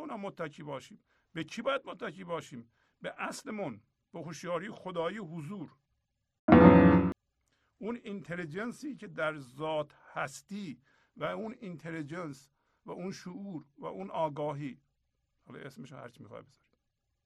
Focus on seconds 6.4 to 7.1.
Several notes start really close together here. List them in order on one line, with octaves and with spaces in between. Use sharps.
G#2 E2 C#3 F3 F#3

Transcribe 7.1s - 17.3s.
اون اینتلیجنسی که در ذات هستی و اون اینتلیجنس و اون شعور و اون آگاهی. حالا اسمش هرچی می‌خوای بذاری.